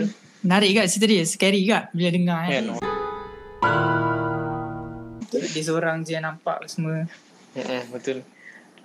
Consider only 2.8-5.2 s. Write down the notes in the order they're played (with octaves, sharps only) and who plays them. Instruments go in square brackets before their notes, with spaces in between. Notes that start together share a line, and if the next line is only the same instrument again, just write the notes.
[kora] G#4 A4 B4
[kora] A#2 E4 [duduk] D#3 [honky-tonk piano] B5 F6 F#6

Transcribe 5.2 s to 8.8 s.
Dia seorang je yang nampak semua. Mm-mm, betul